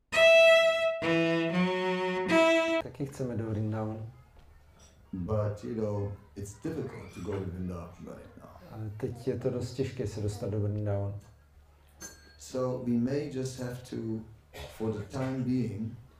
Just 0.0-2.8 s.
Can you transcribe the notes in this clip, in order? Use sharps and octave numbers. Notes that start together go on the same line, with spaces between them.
E5
E3
F#3
E4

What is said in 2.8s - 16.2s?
Taky chceme do Vrindavanu. But, you know, it's difficult to go to Vrindavan right now. Ale teď je to dost těžké se dostat do So we may just have to, for the time being,